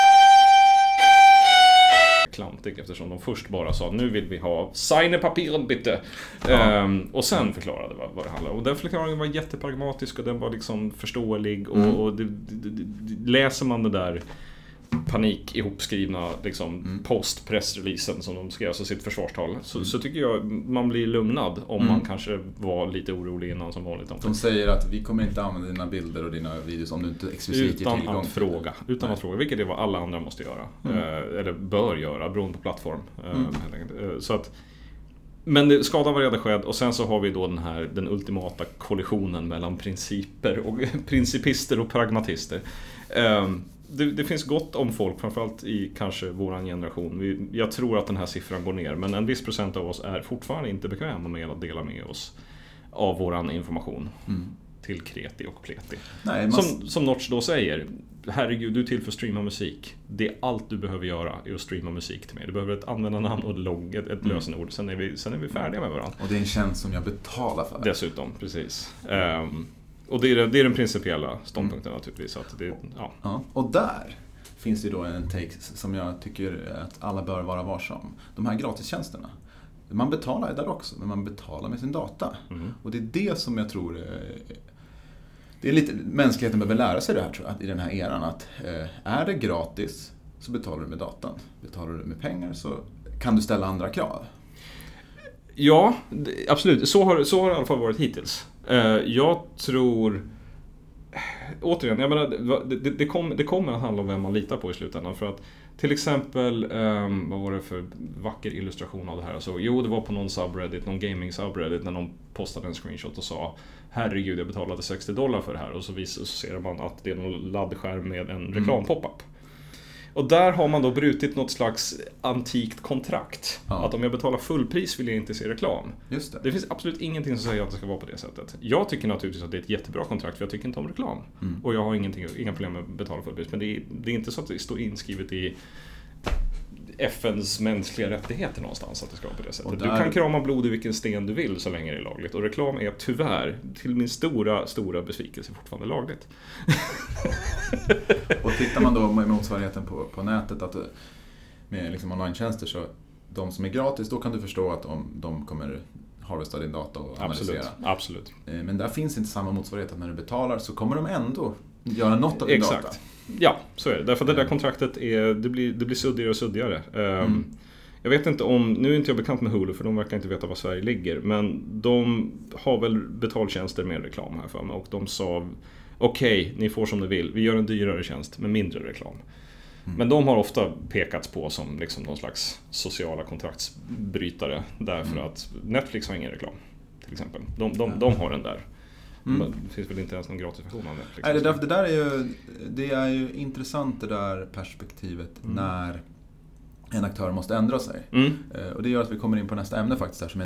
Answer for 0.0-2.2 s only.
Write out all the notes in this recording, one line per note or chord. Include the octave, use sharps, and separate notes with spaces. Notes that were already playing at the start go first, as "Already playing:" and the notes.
Already playing: G5
G5
F#5
E5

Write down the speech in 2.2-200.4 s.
klantig eftersom de först bara sa nu vill vi ha signa papiren bitte. Ja. Ehm, och sen förklarade vad, vad det handlade om. Och den förklaringen var jättepragmatisk och den var liksom förståelig. Och, Mm. och det, det, läser man det där panik ihopskrivna liksom, Mm. post-pressreleasen som de skrev, alltså sitt försvarstal. Så, så tycker jag man blir lugnad om Mm. man kanske var lite orolig innan som vanligt. De säger att vi kommer inte använda dina bilder och dina videos om du inte explicit ger tillgång att till fråga. Utan Nej. att fråga, vilket är vad alla andra måste göra. Mm. Eh, eller bör göra, beroende på plattform. Eh, Mm. Eh, så att, men det, skadan var redan skedd och sen så har vi då den här den ultimata kollisionen mellan principer och principister och pragmatister. Eh, det, det finns gott om folk, framförallt i kanske våran generation. Vi, jag tror att den här siffran går ner, men en viss procent av oss är fortfarande inte bekväma med att dela med oss av våran information Mm. till kreti och pleti. Nej, man, Som, som Notch då säger, herregud du är till för att streama musik. Det är allt du behöver göra är att streama musik till mig. Du behöver ett användarnamn och ett logg, ett, ett Mm. lösenord. Sen är, vi, sen är vi färdiga med varandra. och det är en tjänst som jag betalar för. Dessutom, precis. Ehm, och det är, det är den principiella ståndpunkten Mm. naturligtvis. Att det, ja. Ja, och där finns det då en take som jag tycker att alla bör vara varsom. De här gratistjänsterna. Man betalar där också, men man betalar med sin data. Mm. Och det är det som jag tror eh, det är lite, mänskligheten behöver lära sig det här tror jag, i den här eran. Att eh, är det gratis så betalar du med datan. Betalar du med pengar så kan du ställa andra krav. Ja, absolut. Så har, så har det i alla fall varit hittills. Eh, jag tror... Återigen, jag menar, det, det, det, kom, det kommer att handla om vem man litar på i slutändan. För att till exempel, ehm, vad var det för vacker illustration av det här? Alltså, jo, det var på någon subreddit, någon gaming subreddit, när någon postade en screenshot och sa Herregud, jag betalade 60 dollar för det här. Och så, visar, så ser man att det är någon laddskärm med en reklam-pop-up. Och där har man då brutit något slags antikt kontrakt. Ja. Att om jag betalar fullpris vill jag inte se reklam. Just det. Det finns absolut ingenting som säger att det ska vara på det sättet. Jag tycker naturligtvis att det är ett jättebra kontrakt för jag tycker inte om reklam. Mm. Och jag har ingenting, inga problem med att betala fullpris. Men det är, det är inte så att det står inskrivet i FNs mänskliga rättigheter någonstans att det ska vara på det sättet. Och Du där- kan krama blod i vilken sten du vill så länge det är lagligt. Och reklam är tyvärr, till min stora, stora besvikelse, fortfarande lagligt. Och tittar man då med motsvarigheten på, på nätet, att, med liksom online-tjänster så de som är gratis, då kan du förstå att de, de kommer harvesta din data och analysera. Absolut. Absolut. Eh, Men där finns inte samma motsvarighet att när du betalar så kommer de ändå göra något av din Exakt. data. Ja, så är det. Därför att det där kontraktet är, det blir, det blir suddigare och suddigare. Ehm, Mm. Jag vet inte om, nu är inte jag bekant med Hulu för de verkar inte veta var Sverige ligger. Men de har väl betaltjänster med reklam här för mig. Och de sa Okej, ni får som ni vill. Vi gör en dyrare tjänst med mindre reklam. Men de har ofta pekats på som liksom någon slags sociala kontraktsbrytare. Därför att Netflix har ingen reklam. Till exempel. De, de, de har den där. Mm. Det finns väl inte ens någon gratisversion av Netflix. Nej, det, där, det där är ju, det är ju intressant det där perspektivet när en aktör måste ändra sig. Mm. Eh, Och det gör att vi kommer in på nästa ämne faktiskt här som är